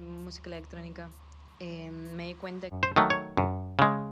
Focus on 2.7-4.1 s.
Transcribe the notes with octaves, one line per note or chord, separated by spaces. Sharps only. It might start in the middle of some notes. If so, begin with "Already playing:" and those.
Already playing: F#2
C5
D#3 F#3 A3
C#5
F#2
C#3 G#3